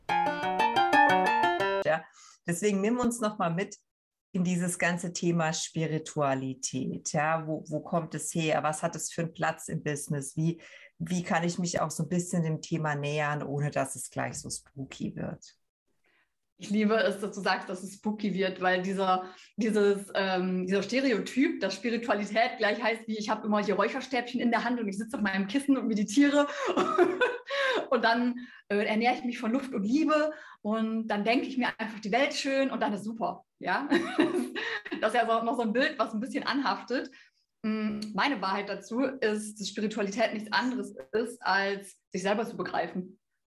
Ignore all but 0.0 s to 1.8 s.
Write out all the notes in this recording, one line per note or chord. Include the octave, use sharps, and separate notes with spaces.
F3 G#5
D4
F#3
A#3 A5
F4 G5
D4 G#5
F#3
A#3 A5
F4
G3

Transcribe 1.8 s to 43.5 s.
Ja. Deswegen nimm uns nochmal mit in dieses ganze Thema Spiritualität. Ja, wo, wo kommt es her? Was hat es für einen Platz im Business? Wie, wie kann ich mich auch so ein bisschen dem Thema nähern, ohne dass es gleich so spooky wird? Ich liebe es, dass du sagst, dass es spooky wird, weil dieser, dieses, ähm, dieser Stereotyp, dass Spiritualität gleich heißt, wie ich habe immer hier Räucherstäbchen in der Hand und ich sitze auf meinem Kissen und meditiere und dann äh, ernähre ich mich von Luft und Liebe und dann denke ich mir einfach die Welt schön und dann ist super. Ja, das ist ja so, noch so ein Bild, was ein bisschen anhaftet. Mm, meine Wahrheit dazu ist, dass Spiritualität nichts anderes ist, als sich selber zu begreifen